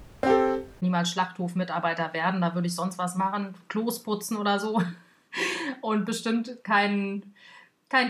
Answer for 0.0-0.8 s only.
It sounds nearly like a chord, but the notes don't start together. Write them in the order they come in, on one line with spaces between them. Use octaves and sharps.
C4 G4 A4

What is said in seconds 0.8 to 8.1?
niemals Schlachthofmitarbeiter werden. Da würde ich sonst was machen, Klos putzen oder so. Und bestimmt kein, kein